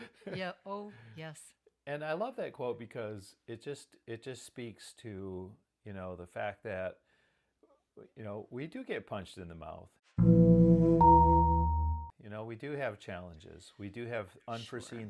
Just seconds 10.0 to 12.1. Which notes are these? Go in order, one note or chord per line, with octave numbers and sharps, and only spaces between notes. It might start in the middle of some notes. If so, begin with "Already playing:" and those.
A#1 E3 F3
D#2 A#5